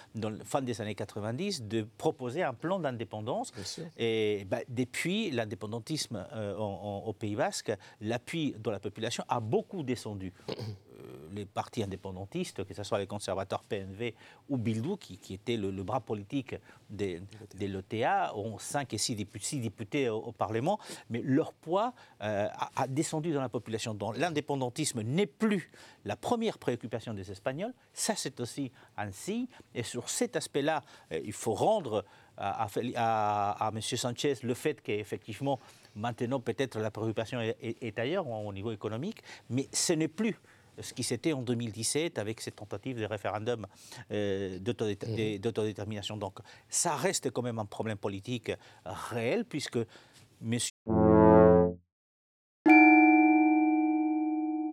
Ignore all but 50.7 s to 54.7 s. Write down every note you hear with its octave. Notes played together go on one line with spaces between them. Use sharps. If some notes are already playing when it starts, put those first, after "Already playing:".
F2 A2
D#4 E4 F#5 D7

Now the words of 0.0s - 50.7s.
dans la fin des années 90, de proposer un plan d'indépendance. Et bah, depuis, l'indépendantisme euh, au Pays Basque, l'appui de la population a beaucoup descendu. Euh, les partis indépendantistes, que ce soit les conservateurs PNV ou Bildu, qui, qui était le, bras politique des, des l'OTA, ont 5 et 6 députés, députés au, Parlement, mais leur poids euh, a, descendu dans la population. Donc l'indépendantisme n'est plus la première préoccupation des Espagnols, ça c'est aussi un signe, et sur cet aspect-là, euh, il faut rendre à, M. Sanchez le fait qu'effectivement, maintenant peut-être la préoccupation est ailleurs au niveau économique, mais ce n'est plus ce qui s'était en 2017 avec cette tentative de référendum euh, d'autodétermination. Donc ça reste quand même un problème politique réel puisque M.